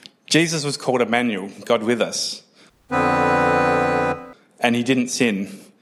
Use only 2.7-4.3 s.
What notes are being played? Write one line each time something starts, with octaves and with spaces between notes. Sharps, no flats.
F2 D3 B3 C4 B4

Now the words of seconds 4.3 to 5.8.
and he didn't sin,